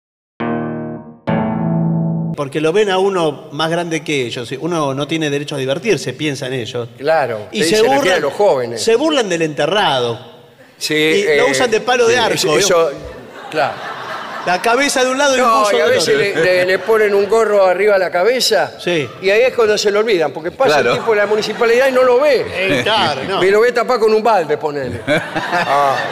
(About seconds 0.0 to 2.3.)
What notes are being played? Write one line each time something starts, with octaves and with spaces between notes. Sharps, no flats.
D#2 A#2
B1 E2 A2 E3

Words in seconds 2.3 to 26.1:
porque lo ven a uno más grande que ellos, uno no tiene derecho a divertirse, piensan ellos. Claro, Y se dicen, "Aquí burlan, los jóvenes. se burlan del enterrado. Sí, eh, y lo usan de palo de arco, Eso, ¿vio? eso, claro. La cabeza de un lado y un No, buzo y a del veces otro. le, le- le ponen un gorro arriba a la cabeza. Sí. Y ahí es cuando se lo olvidan, porque pasa Claro. el tipo de la municipalidad y no lo ve. Eh, claro, no. Me lo ve tapar con un balde, ponele. Ah,